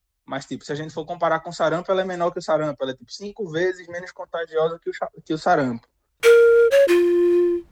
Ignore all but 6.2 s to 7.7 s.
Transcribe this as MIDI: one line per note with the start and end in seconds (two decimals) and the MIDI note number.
6.24 6.68 70
6.71 6.85 73
6.88 7.55 65